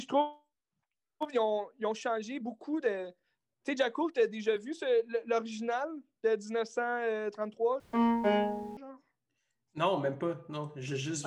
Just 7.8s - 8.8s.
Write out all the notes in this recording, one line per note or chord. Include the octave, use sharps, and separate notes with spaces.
A#3
G#3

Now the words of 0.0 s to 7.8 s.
je trouve qu'ils ont, ils ont changé beaucoup de. Tu sais, Jacko, tu as déjà vu l'original de 1933,